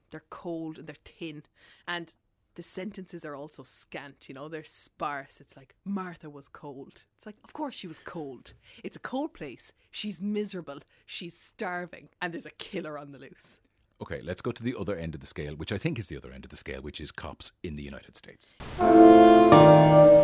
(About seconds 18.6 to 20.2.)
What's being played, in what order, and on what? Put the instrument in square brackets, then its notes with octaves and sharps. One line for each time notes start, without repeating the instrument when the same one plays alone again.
[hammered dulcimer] A2 C3 [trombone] F4
[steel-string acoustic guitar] D#3 [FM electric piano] D5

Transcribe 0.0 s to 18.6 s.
They're cold and they're thin. And the sentences are also scant, you know, they're sparse. It's like, Martha was cold. It's like, of course she was cold. It's a cold place. She's miserable. She's starving. And there's a killer on the loose. Okay, let's go to the other end of the scale, which I think is the other end of the scale, which is cops in the United States.